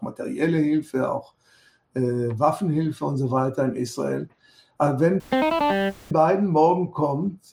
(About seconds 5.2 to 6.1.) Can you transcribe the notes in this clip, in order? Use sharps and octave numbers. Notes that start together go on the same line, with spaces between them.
C4
D#4
E4
D4
G3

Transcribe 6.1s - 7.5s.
Biden morgen kommt,